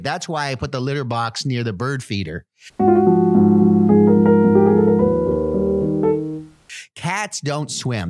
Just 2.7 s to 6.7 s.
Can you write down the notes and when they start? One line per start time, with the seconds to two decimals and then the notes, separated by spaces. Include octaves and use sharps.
2.79 G#2 F#4
2.88 F4
2.95 F#4
3.07 F3
3.35 G#2
3.61 F3
3.89 G#2 G#4
4.07 A#4
4.16 F3
4.26 A#4
4.44 G#2
4.55 G4
4.66 G#4
4.71 F3
4.77 A4
4.87 A#4
4.99 D#2 B4
5.26 D#2
5.54 G3
5.81 D#3
6.03 A4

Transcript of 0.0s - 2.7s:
That's why I put the litter box near the bird feeder.